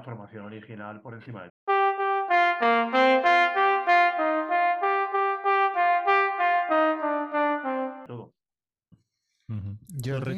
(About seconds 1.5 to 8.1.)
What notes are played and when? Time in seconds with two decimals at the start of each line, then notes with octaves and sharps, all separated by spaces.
1.68 G4
1.99 G4
2.30 F4
2.61 A#3
2.93 C4
3.24 F4
3.56 G4
3.87 F4
4.19 D#4
4.50 F4
4.82 G4
5.13 G4
5.45 G4
5.76 F4
6.07 G4
6.39 F4
6.70 D#4
7.01 D4
7.33 D4
7.64 C4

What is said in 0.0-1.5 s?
formación original por encima de